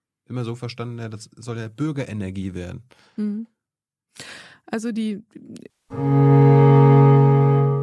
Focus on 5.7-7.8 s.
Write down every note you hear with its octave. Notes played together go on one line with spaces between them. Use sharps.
C#3 A#3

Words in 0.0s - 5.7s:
immer so verstanden, ja, das soll ja Bürgerenergie werden. Mhm. Also die,